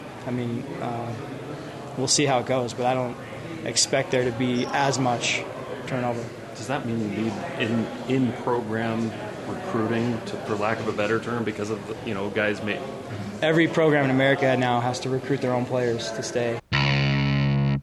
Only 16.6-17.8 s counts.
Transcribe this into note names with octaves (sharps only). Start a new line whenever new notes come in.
C#2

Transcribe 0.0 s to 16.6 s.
I mean, uh, we'll see how it goes, but I don't expect there to be as much turnover. Does that mean you need in in program recruiting, to, for lack of a better term, because of you know guys may every program in America now has to recruit their own players to stay.